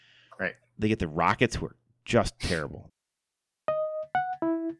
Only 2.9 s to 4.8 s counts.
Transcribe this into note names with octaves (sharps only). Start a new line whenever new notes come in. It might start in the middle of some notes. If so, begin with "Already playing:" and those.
D#5
F#5
E4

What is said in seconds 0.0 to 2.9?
Right. They get the Rockets, who are just terrible.